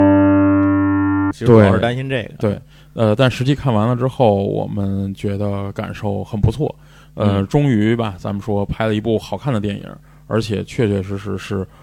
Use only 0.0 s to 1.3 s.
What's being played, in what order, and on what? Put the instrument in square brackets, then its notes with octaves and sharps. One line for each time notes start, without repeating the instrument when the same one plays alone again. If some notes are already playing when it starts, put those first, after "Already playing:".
Already playing: [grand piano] G2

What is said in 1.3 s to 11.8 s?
其实我是担心这个。对，呃，但实际看完了之后，我们觉得感受很不错。呃，终于吧，咱们说拍了一部好看的电影，而且确确实实是